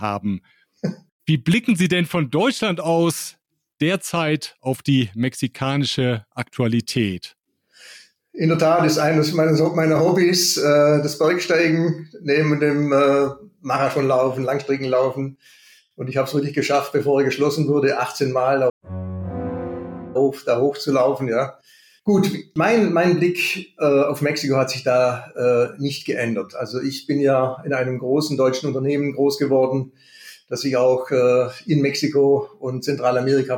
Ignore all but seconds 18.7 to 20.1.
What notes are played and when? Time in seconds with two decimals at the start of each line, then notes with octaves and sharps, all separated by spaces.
18.84 F#2 F#3
19.22 G#1 D#2 F3 B3 C4